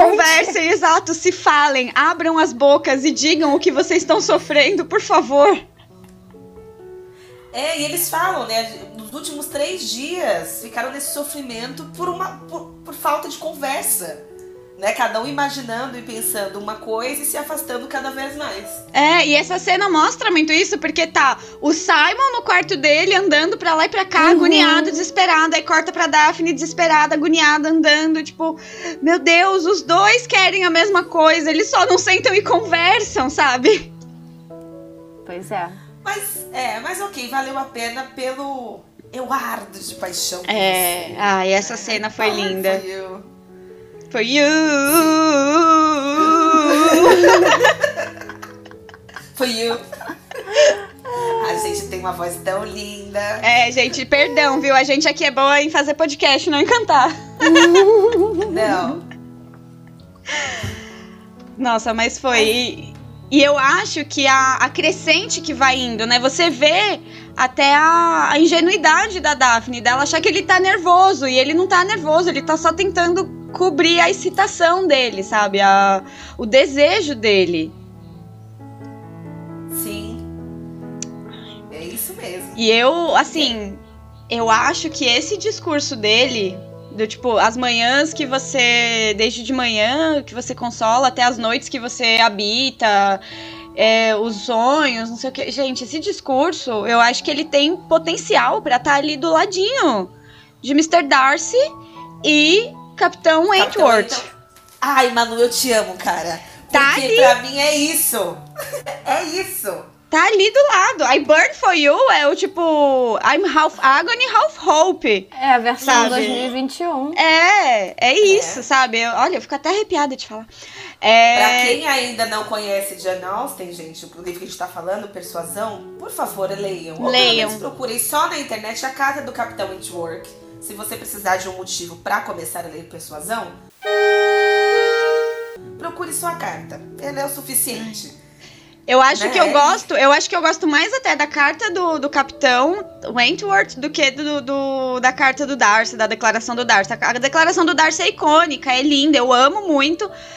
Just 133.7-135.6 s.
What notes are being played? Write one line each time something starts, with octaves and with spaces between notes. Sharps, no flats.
G#4 D#5 G5
A#4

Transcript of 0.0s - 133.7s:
Conversem, exato, se falem, abram as bocas e digam o que vocês estão sofrendo, por favor. É, e eles falam, né? Nos últimos três dias ficaram nesse sofrimento por uma por, por falta de conversa. Né? Cada um imaginando e pensando uma coisa e se afastando cada vez mais. É, e essa cena mostra muito isso, porque tá o Simon no quarto dele andando pra lá e pra cá, Uhum. agoniado, desesperado, aí corta pra Daphne desesperada, agoniada, andando, tipo, meu Deus, os dois querem a mesma coisa, eles só não sentam e conversam, sabe? Pois é. Mas, é, mas ok, valeu a pena pelo. Eu ardo de paixão. É, você. ai, essa cena foi linda. foi eu. Foi you. Foi eu. A gente tem uma voz tão linda. É, gente, perdão, viu? A gente aqui é boa em fazer podcast, não em cantar. Não. Nossa, mas foi. E, eu acho que a, a crescente que vai indo, né? Você vê até a, a ingenuidade da Daphne, dela achar que ele tá nervoso. E ele não tá nervoso, ele tá só tentando cobrir a excitação dele, sabe? A, o desejo dele. Sim. É isso mesmo. E eu, assim, eu acho que esse discurso dele, do tipo, as manhãs que você, desde de manhã que você consola até as noites que você habita, é, os sonhos, não sei o que. Gente, esse discurso, eu acho que ele tem potencial pra estar ali do ladinho de Mr. Darcy e Capitão Capitão. Ai, Manu, eu te amo, cara. Tá Porque ali. pra mim é isso. É isso. Tá ali do lado. I Burn For You é o tipo, I'm half agony, half hope. É a versão Sabe? 2021. É, é isso, sabe? Eu- olha, eu fico até arrepiada de falar. É, Pra quem ainda não conhece Jane Austen, gente, o livro que a gente tá falando, Persuasão, por favor, leiam. Leiam. procurem só na internet a carta do Capitão Wentworth. Se você precisar de um motivo pra começar a ler Persuasão,